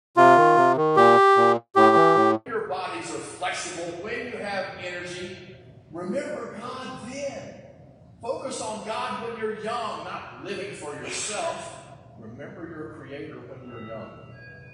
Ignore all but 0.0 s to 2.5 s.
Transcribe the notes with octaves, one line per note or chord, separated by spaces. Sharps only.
C3 F4
D#3
C3
D#3
A#2 G4
A#2
A2 G4
E3
A2